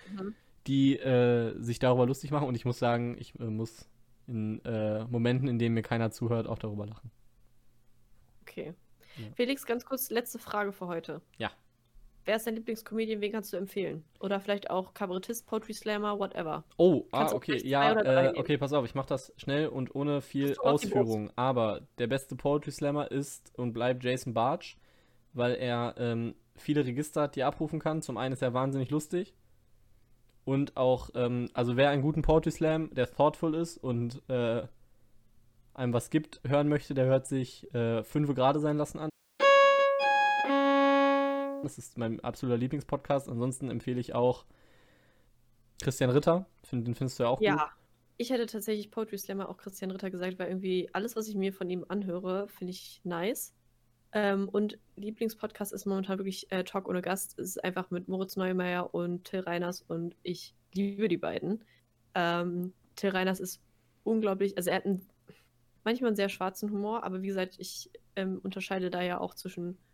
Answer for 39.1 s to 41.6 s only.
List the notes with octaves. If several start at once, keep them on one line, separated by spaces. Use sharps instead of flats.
C#5
G#5
C#4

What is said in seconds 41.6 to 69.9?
Das ist mein absoluter Lieblingspodcast. Ansonsten empfehle ich auch Christian Ritter. Find, den findest du ja auch ja. gut. Ja, ich hätte tatsächlich Poetry Slammer auch Christian Ritter gesagt, weil irgendwie alles, was ich mir von ihm anhöre, finde ich nice. Ähm, und Lieblingspodcast ist momentan wirklich äh, Talk ohne Gast. Es ist einfach mit Moritz Neumeier und Till Reiners und ich liebe die beiden. Ähm, Till Reiners ist unglaublich, also er hat einen, manchmal einen sehr schwarzen Humor, aber wie gesagt, ich ähm, unterscheide da ja auch zwischen